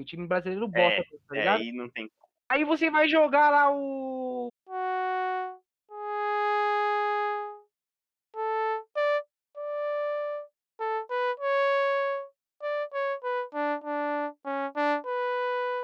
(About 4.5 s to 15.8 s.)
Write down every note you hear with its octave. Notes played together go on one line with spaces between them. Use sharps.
F#4
G#4
A4
D5
D5
A4
B4
C#5
D5
C#5
B4
D4
D4
C#4
D4
B4